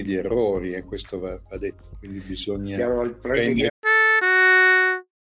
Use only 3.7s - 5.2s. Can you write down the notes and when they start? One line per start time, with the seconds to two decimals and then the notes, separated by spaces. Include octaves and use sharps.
3.85 A4
4.22 F#4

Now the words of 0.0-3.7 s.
di errori e questo va, va detto, quindi bisogna prendere